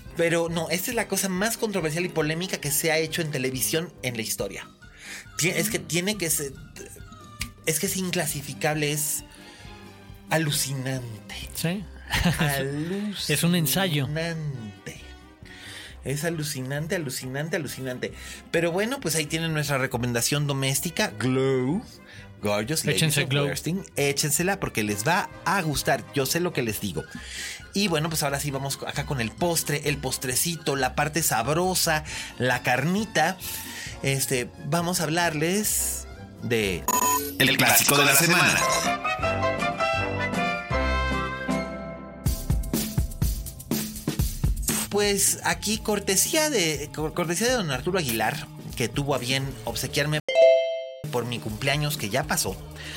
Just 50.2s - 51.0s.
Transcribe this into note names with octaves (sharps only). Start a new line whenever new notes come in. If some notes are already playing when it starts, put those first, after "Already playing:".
C5
E5
C5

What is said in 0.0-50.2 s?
Pero no, esta es la cosa más controversial y polémica que se ha hecho en televisión en la historia. Es que tiene que ser. Es que es inclasificable, es alucinante. Sí. Alucinante. Es un ensayo. Es alucinante, alucinante, alucinante. Pero bueno, pues ahí tienen nuestra recomendación doméstica, Glow. Gorgeous Échense. Échensela porque les va a gustar. Yo sé lo que les digo. Y bueno, pues ahora sí vamos acá con el postre, el postrecito, la parte sabrosa, la carnita. Este, vamos a hablarles de El clásico de la semana. Pues aquí cortesía de cor- cortesía de don Arturo Aguilar, que tuvo a bien obsequiarme